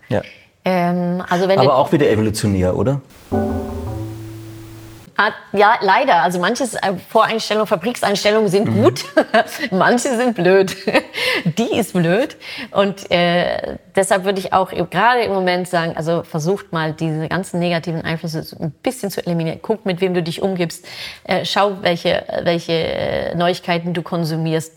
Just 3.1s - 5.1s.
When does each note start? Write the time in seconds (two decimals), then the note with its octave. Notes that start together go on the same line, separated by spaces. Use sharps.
3.32 F#2 A3 C4 G4 D5 F#5
3.50 E2
3.68 E2
3.87 A2